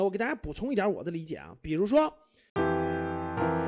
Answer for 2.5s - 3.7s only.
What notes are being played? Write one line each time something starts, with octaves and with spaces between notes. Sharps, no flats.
F2 E3 G4
F2 E3 A#4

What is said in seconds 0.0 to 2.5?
我给大家补充一点我的理解啊，比如说。